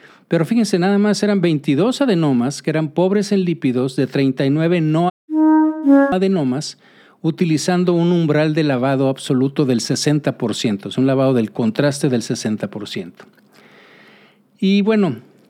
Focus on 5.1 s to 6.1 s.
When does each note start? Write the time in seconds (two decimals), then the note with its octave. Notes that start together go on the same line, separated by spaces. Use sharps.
5.30 D#4
5.84 C#4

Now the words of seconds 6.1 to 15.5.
adenomas, utilizando un umbral de lavado absoluto del 60%, es un lavado del contraste del 60%. Y bueno,